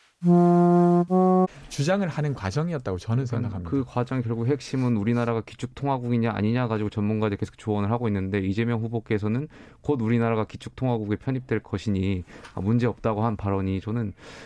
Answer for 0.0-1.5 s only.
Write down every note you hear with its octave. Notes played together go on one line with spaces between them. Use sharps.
F3
F#3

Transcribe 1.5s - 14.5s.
주장을 하는 과정이었다고 저는 생각합니다. 그 과정 결국 핵심은 우리나라가 기축통화국이냐 아니냐 가지고 전문가들 계속 조언을 하고 있는데 이재명 후보께서는 곧 우리나라가 기축통화국에 편입될 것이니 문제 없다고 한 발언이 저는